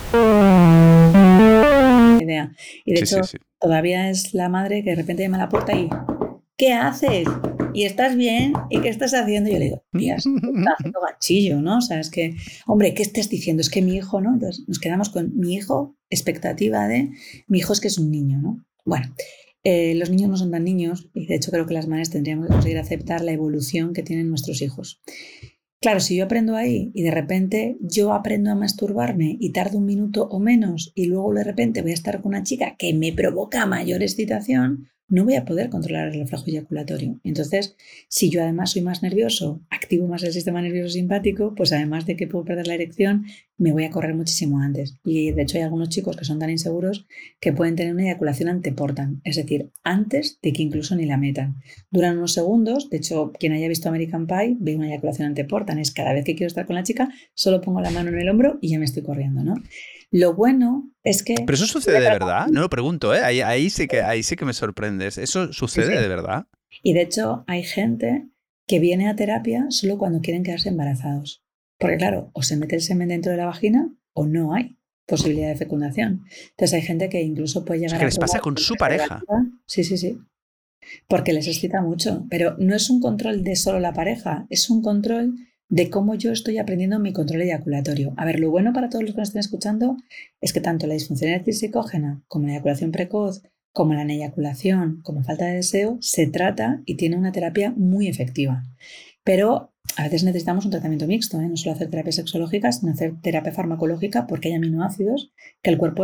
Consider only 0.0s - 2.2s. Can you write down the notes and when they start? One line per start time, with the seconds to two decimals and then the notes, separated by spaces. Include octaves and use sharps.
0.14 A#3
0.23 A3
0.32 G#3
0.41 G3
0.50 F#3
0.57 F3
0.65 E3
1.14 G3
1.24 F#3
1.39 A3
1.63 D4
1.72 C#4
1.80 C4
1.90 B3
1.98 A#3